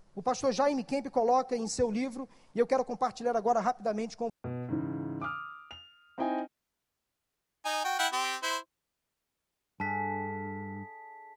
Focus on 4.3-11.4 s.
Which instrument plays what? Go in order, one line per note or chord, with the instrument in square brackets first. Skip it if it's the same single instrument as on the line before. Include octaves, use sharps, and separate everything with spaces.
[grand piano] B2
G#2 C#3 E3
D6 D#6 F6
F7
C4 D#4 E4 D#5 G5 G#5
[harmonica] D#4 G#5
F#4 G5
E4 F#5 G5
C4 G4
E4 C5
[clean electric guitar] G2 [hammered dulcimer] D4 G#4 A4 [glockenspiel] A5 B6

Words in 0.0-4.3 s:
o pastor Jaime Kemp coloca em seu livro, e eu quero compartilhar agora rapidamente com